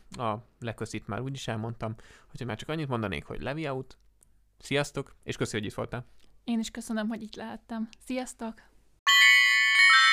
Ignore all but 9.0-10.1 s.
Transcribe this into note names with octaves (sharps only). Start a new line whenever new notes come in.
C#6 A6 B6 F#7 G7
C7 C#7 F#7
A#6 C#7
E6 G6